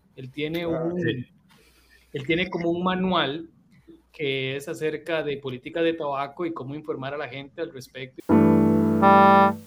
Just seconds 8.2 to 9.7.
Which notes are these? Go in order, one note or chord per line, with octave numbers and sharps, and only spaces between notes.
G2 E3 A3
G3